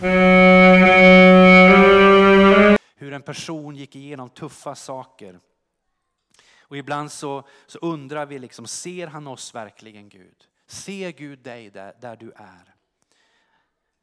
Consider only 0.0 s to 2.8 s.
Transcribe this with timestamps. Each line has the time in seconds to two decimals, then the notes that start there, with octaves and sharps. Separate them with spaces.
0.02 F#3
0.85 F#3
1.69 G3
2.53 G#3